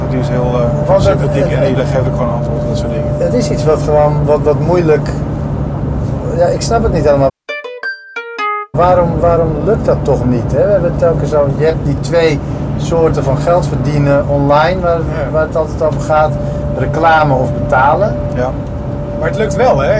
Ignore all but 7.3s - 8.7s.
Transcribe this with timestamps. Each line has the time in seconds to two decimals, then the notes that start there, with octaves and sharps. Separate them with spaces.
7.49 D5
7.64 B4
7.83 G6
8.16 A#4
8.38 G#4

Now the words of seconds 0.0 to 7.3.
Want die is heel het- sympathiek en die geeft ook gewoon antwoord op dat soort dingen. Het is iets wat gewoon wat, wat moeilijk. Ja, ik snap het niet allemaal.